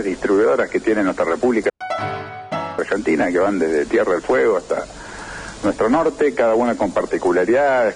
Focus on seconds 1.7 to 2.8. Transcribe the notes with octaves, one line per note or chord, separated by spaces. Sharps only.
F#5
E5
A1 G2 D3 F#5
F#2 E3 E5